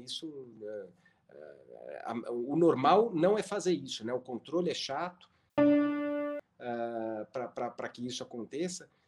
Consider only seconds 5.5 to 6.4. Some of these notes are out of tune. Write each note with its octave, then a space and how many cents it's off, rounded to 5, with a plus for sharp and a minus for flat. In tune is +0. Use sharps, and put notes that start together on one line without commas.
D4 -15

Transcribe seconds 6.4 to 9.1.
uh, para que isso aconteça.